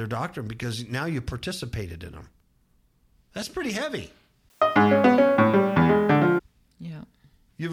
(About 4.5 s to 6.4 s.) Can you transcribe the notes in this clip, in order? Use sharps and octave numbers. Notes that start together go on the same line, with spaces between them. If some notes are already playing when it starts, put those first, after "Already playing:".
D#5
G#2
C#4
B3
C#4
A2
G3
E2
G#3
D3
F3